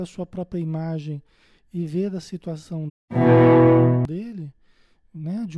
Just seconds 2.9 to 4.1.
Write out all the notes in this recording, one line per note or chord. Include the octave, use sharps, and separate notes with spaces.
B2 E3